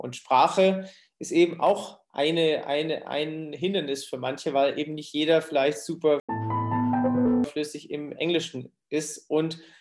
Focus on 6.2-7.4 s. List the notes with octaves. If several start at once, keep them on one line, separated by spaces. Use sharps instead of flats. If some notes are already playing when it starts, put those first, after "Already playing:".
A2 A5
A2 B5
B2 A5
B2 G5
C5
B2 B4
A4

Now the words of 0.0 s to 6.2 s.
Und Sprache ist eben auch eine, eine, ein Hindernis für manche, weil eben nicht jeder vielleicht super